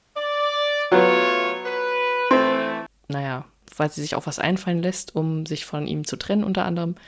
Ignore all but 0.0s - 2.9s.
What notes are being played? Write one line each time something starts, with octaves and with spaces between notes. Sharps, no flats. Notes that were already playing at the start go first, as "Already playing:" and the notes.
D5
F#3 A3 B3 F4 C#5
B4
E3 A3 C4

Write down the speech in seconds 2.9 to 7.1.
naja, weil sie sich auch was einfallen lässt, um sich von ihm zu trennen unter anderem